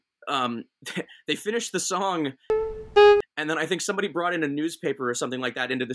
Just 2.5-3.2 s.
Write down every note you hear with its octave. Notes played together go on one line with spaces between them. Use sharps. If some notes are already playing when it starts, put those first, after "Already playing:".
Already playing: A4
G#4